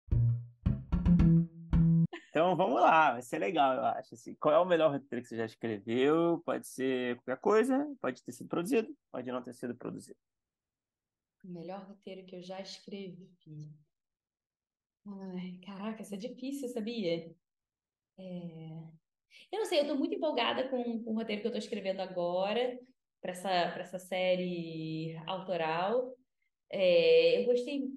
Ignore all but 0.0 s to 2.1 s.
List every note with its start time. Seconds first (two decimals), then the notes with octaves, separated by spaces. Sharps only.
0.12 A#2
0.66 C3
0.92 F#3
1.05 F3
1.19 E3
1.73 E3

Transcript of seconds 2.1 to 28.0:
Então vamos lá, vai ser legal, eu acho. Assim, qual é o melhor roteiro que você já escreveu? Pode ser qualquer coisa, pode ter sido produzido, pode não ter sido produzido. O melhor roteiro que eu já escrevi. Ai, caraca, isso é difícil, sabia? É... Eu não sei, eu tô muito empolgada com, com o roteiro que eu tô escrevendo agora, para essa, para essa série autoral. É, eu gostei.